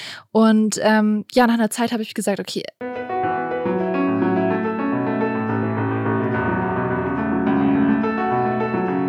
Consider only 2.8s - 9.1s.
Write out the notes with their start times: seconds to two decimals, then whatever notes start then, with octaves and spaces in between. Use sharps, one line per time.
2.81 B3
2.96 B4
3.09 F#4
3.23 E3
3.37 B3
3.51 B4
3.65 F#3
3.80 E4
3.94 C#4
4.07 A2
4.22 F#3
4.36 E4
4.50 A3
4.64 A4
4.79 C#4
4.92 B2
5.06 A3
5.21 A4
5.35 A2
5.49 A1
5.63 E3
5.77 A1
5.91 A2
6.05 A1
6.20 B2
6.34 E2
6.48 F#3
6.62 E2
6.76 B2
6.91 E2
7.04 C#3
7.18 A3
7.32 F#3
7.46 C#2
7.60 C#3
7.75 A3
7.89 A3
8.03 A4
8.18 F#4
8.31 B2
8.45 A3
8.60 A4
8.74 F#3
8.88 C#3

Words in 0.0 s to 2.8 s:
Und ähm, ja, nach einer Zeit habe ich gesagt, okay,